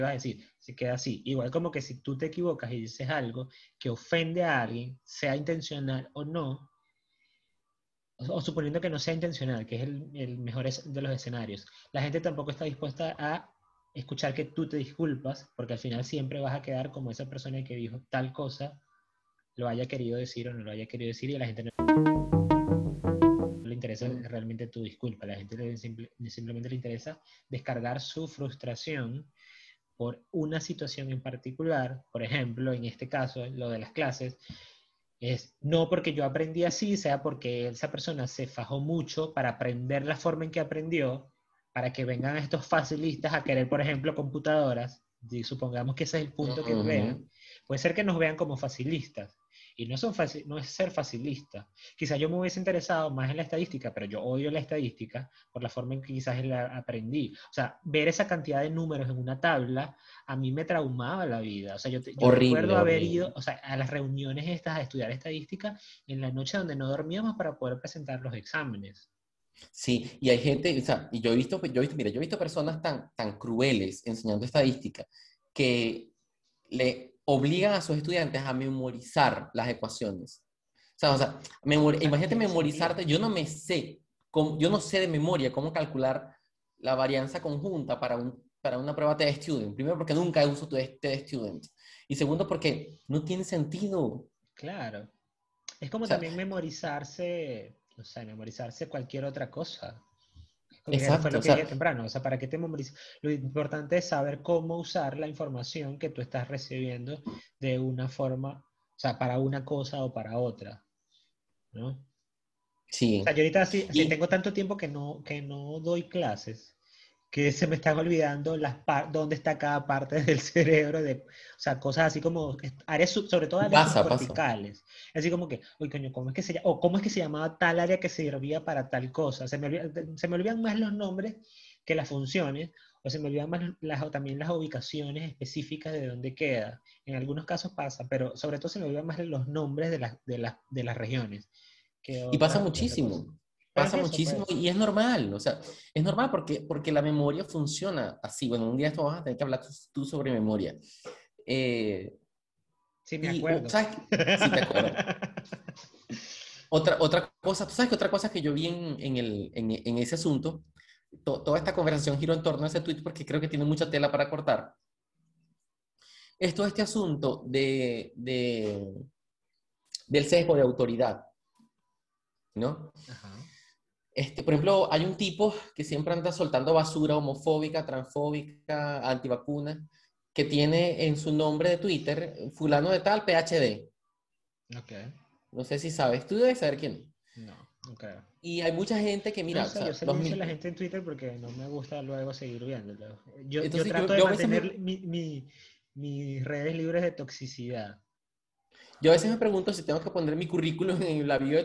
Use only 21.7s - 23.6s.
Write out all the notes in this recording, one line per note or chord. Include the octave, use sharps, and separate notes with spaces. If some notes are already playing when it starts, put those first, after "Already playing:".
D#2 E4
D#4
D#3
D#4
G1
G2 E3
G1 D#4
G2 E3
G1
F#2 E3
G1 E4
F#2 E3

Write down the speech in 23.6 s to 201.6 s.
le interesa mm. realmente tu disculpa, a la gente le, simplemente le interesa descargar su frustración por una situación en particular, por ejemplo, en este caso, lo de las clases, es no porque yo aprendí así, sea porque esa persona se fajó mucho para aprender la forma en que aprendió, para que vengan estos facilistas a querer, por ejemplo, computadoras, y supongamos que ese es el punto que vean, puede ser que nos vean como facilistas, y no, son no es ser facilista. Quizás yo me hubiese interesado más en la estadística, pero yo odio la estadística por la forma en que quizás la aprendí. O sea, ver esa cantidad de números en una tabla a mí me traumaba la vida. O sea, yo, recuerdo haber ido o sea, a las reuniones estas a estudiar estadística en la noche donde no dormíamos para poder presentar los exámenes. Sí, y hay gente, o sea, y yo he visto, yo he visto, mira, yo he visto personas tan, tan crueles enseñando estadística que le obligan a sus estudiantes a memorizar las ecuaciones. O sea, o sea imagínate memorizarte, yo no me sé, yo no sé de memoria cómo calcular la varianza conjunta para, un, para una prueba de student. Primero porque nunca uso TED student. Y segundo porque no tiene sentido. Claro. Es como también memorizarse, o sea, memorizarse cualquier otra cosa. Exacto. Fue lo que dije temprano. O sea, ¿para qué te memorizas? Lo importante es saber cómo usar la información que tú estás recibiendo de una forma, o sea, para una cosa o para otra. ¿No? Sí. O sea, yo ahorita sí, tengo tanto tiempo que no, que no doy clases que se me están olvidando las dónde está cada parte del cerebro, de, o sea, cosas así como áreas, sobre todo áreas verticales. Así como que, oye, coño, ¿cómo es que se o cómo es que se llamaba tal área que servía para tal cosa? Se me, olvidan, se me olvidan más los nombres que las funciones, o se me olvidan más las, o también las ubicaciones específicas de dónde queda. En algunos casos pasa, pero sobre todo se me olvidan más los nombres de las, de las, de las regiones. y pasa muchísimo. Pasa muchísimo y es normal, o sea, es normal porque, porque la memoria funciona así. Bueno, un día esto vas a tener que hablar tú sobre memoria. Eh, sí, me acuerdo. ¿sabes? Sí, te acuerdo. otra, otra cosa, ¿tú sabes que otra cosa que yo vi en, en, el, en, en ese asunto? toda esta conversación giró en torno a ese tweet porque creo que tiene mucha tela para cortar. Es todo este asunto de, de del sesgo de autoridad, ¿no? Ajá. Este, por ejemplo, hay un tipo que siempre anda soltando basura homofóbica, transfóbica, antivacuna, que tiene en su nombre de Twitter, fulano de tal, PhD. Ok. No sé si sabes, tú debes saber quién. No, ok. Y hay mucha gente que, mira... No sé, yo sé los la gente en Twitter porque no me gusta luego seguir viéndolo. Yo, yo trato de mantener mis redes libres de toxicidad. Yo a veces me pregunto si tengo que poner mi currículum en la bio de